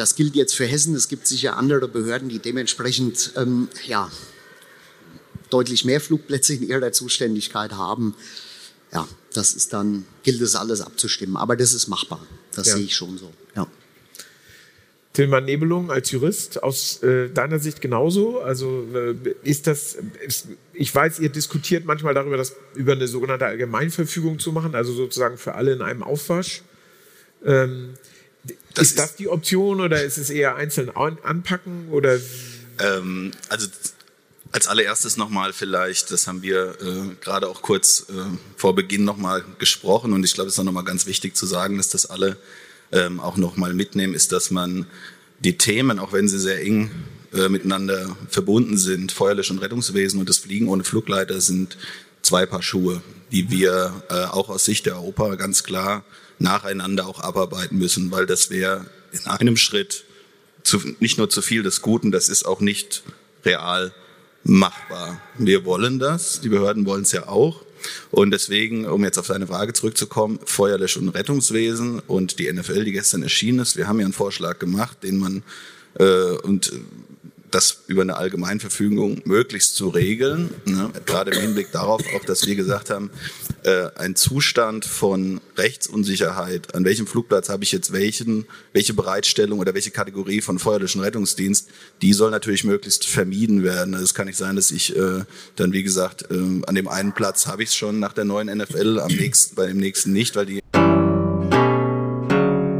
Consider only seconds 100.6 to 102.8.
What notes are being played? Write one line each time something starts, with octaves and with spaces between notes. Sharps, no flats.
F#2 E3 G3 C#4 E4
B2 A3 C#4 G4
D2 C#3 F#3